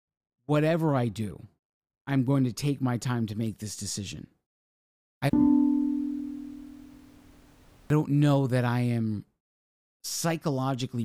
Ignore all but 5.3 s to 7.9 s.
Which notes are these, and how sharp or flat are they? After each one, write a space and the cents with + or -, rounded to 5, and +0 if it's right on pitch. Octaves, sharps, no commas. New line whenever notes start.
B3 +45 D4 +0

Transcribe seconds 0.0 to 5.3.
whatever I do, I'm going to take my time to make this decision. I